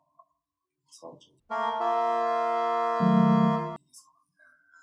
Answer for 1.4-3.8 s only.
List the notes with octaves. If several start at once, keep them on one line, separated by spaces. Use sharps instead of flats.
A3 A#3 A#4
A#3 F4 E5
D#3 F#3 A3